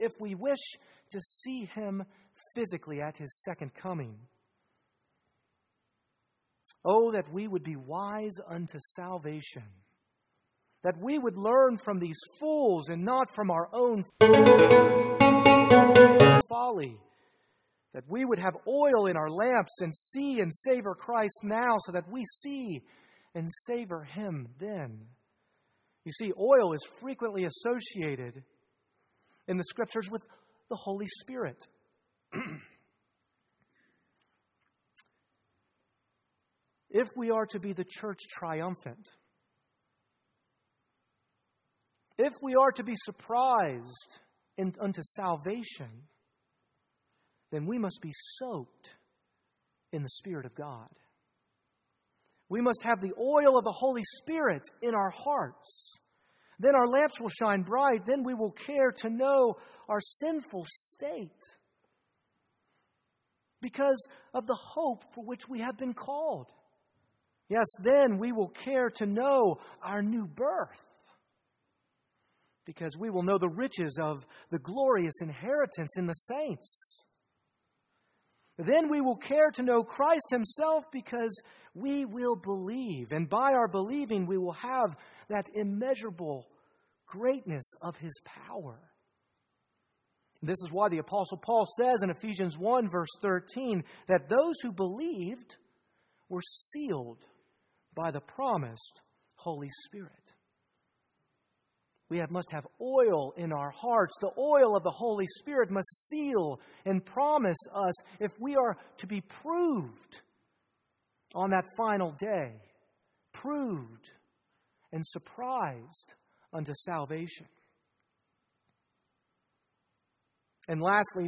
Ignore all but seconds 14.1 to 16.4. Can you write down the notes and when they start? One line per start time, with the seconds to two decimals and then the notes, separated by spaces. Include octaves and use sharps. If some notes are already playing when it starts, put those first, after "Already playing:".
14.21 A3
14.33 C#4
14.46 B3
14.59 E3
14.71 B3
15.20 C#4
15.46 C#4
15.70 B3
15.95 B3
16.20 C#3